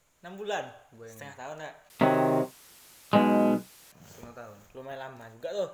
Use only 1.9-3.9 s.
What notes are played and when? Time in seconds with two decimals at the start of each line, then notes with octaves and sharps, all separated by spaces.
2.01 C3 D#3 F#3
3.13 B1 B2 G#3